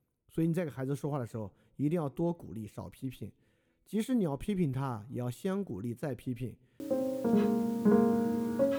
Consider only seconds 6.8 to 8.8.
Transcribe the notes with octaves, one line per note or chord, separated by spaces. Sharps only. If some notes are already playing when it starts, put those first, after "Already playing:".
Already playing: C#4 D#4
C4
A#3
G#3
A#3
G#3
A#3
C#4